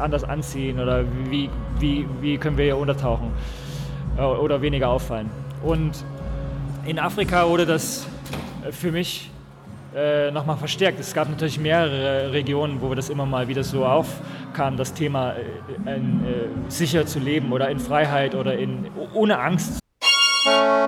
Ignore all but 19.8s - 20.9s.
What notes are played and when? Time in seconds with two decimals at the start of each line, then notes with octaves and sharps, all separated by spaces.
20.03 C#6 F6
20.46 A3 C#4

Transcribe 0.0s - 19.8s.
anders anziehen oder wie, wie, wie können wir hier untertauchen äh, oder weniger auffallen? Und in Afrika wurde das für mich äh, nochmal verstärkt. Es gab natürlich mehrere Regionen, wo das immer mal wieder so aufkam, das Thema äh, äh, sicher zu leben oder in Freiheit oder in, ohne Angst